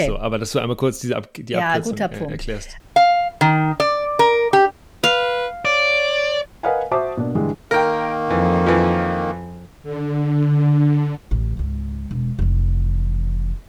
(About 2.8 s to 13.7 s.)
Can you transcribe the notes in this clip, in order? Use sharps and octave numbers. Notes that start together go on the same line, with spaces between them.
F5
D#3
D5
A#4
G4
B4 F5
C#5 D5
A#4 B4 D#5 F5 F#5 G#5
F#4 C5 E5 A5 D6 D#6
B2 A#3 D4
G2 D3 E3 G#3
D#3 A#3 A#4 G5
F2 E3
E3 F3
D3
A1 D2
G#1 C#2
E1
F1 E3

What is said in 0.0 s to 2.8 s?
es so, aber dass du einmal kurz diese Ab die ja, Abkürzung guter Punkt. erklärst.